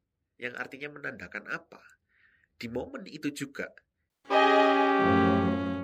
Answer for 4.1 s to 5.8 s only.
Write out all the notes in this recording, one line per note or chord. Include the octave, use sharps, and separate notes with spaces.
C#4 G4 G#4 D#5 G#5
F#2 A2 F3